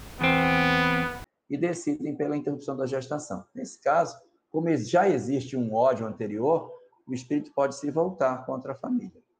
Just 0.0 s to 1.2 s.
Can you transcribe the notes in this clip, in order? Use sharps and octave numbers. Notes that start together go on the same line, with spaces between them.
E2 B3 C4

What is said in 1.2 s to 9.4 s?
e decidem pela interrupção da gestação. Nesse caso, como já existe um ódio anterior, o espírito pode se voltar contra a família.